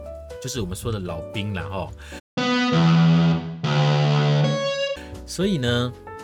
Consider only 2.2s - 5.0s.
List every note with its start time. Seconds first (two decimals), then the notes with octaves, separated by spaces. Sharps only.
2.38 B3
2.73 E2
3.64 D2
4.44 C#5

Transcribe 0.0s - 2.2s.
就是我们说的老兵啦哈。